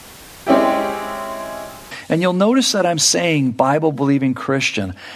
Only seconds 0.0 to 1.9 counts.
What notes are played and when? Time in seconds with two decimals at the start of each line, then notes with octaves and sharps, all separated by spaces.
0.47 G#3 C4 C#4 E4 G4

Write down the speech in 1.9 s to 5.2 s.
And you'll notice that I'm saying Bible believing Christian.